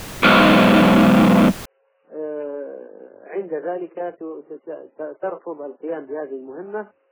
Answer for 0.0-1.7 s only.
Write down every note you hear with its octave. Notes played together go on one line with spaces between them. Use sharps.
B1 G#2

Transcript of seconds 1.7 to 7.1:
آه، ذلك ترفض القيام بهذه المهمة